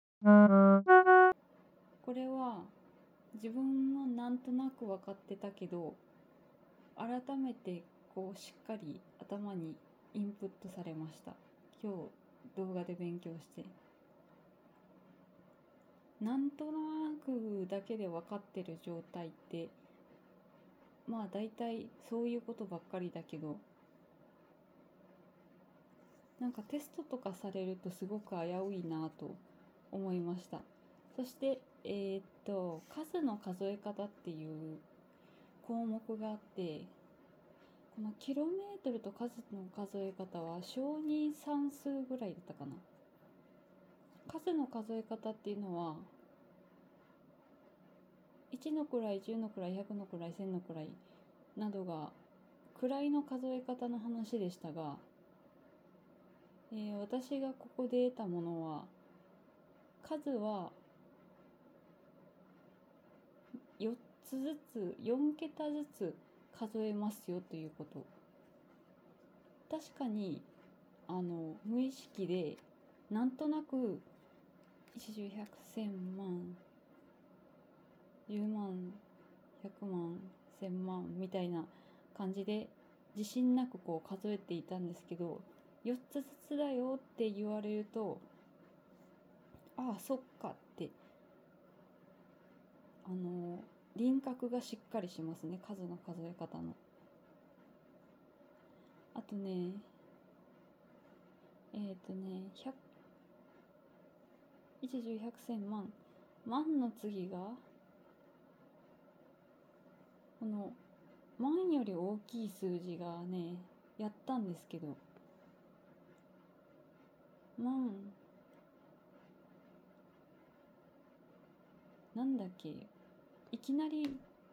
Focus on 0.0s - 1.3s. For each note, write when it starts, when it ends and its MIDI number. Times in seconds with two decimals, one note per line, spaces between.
0.24 0.48 56
0.48 0.76 55
0.88 0.99 66
1.06 1.28 66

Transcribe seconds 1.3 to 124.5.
これは自分もなんとなく分かってたけど改めてこうしっかり頭にインプットされました。今日動画で勉強して。なんとなくだけで分かってる状態ってまあ大体そういうことばっかりだけどなんかテストとかされるとすごく危ういなと思いました。そしてえーっと数の数え方っていう項目があってこのキロメートルと数の数え方は小児算数ぐらいだったかな。数の数え方っていうのは 1の位10の位100の位1000の位 などが位の数え方の話でしたがえー私がここで得たものは数は 4つずつ4桁ずつ 数えますよということ。確かにあの無意識でなんとなく一十百千万 10万 100万 1000万みたいな 感じで自信なくこう数えていたんですけど 4つずつだよって言われると ああそっかってあの輪郭がしっかりしますね。数の数え方の。あとね えっ、とね100 一十百千万。万の次がこの万より大きい数字がねやったんですけど。万なんだっけ？いきなり